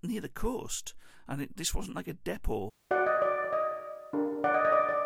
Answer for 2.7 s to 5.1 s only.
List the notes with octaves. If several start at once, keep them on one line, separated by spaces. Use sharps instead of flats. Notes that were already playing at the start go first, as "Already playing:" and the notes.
F#4 C5 D5 F#5
D#5
D5
D5
D#5
D4 G4 A#4
D5 F#5
D#5
D#5
D5
D5